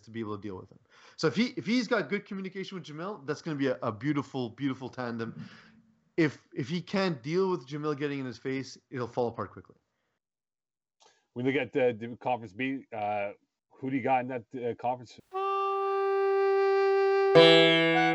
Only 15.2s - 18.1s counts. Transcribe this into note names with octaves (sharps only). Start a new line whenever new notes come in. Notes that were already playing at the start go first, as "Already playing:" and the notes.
G4
E3
F#5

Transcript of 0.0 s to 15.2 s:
to be able to deal with him. So if he if he's got good communication with Jamil, that's going to be a, a beautiful beautiful tandem. If if he can't deal with Jamil getting in his face, it'll fall apart quickly. When they get the conference B, uh, who do you got in that uh, conference?